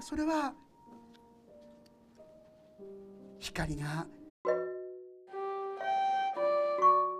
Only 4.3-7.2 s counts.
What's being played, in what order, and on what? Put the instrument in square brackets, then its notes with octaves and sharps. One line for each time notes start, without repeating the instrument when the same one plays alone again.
[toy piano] F#4 B4 D#5
[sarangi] G4
[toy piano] E5 [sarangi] G5
[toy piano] F4 [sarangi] D5
[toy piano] F#4 C#6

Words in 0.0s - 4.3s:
それは光が